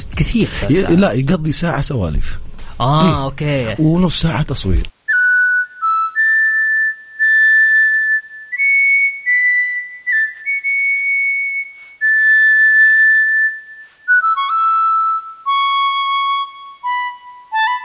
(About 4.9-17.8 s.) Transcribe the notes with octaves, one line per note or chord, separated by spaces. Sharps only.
A6
F#6
E6
A6
A6
B6
C#7
B6
B6
A6
C#7
C#7
A6
F#6
E6
C#6
E6
C#6
B5
A5
B5